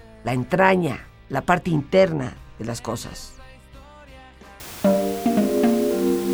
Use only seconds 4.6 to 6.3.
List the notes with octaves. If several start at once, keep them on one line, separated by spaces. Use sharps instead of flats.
G3 D4 G4 A#4 F5
A#3
G#3 C4 F4 G#4 D5
A#3
G3 C4 F4 A#4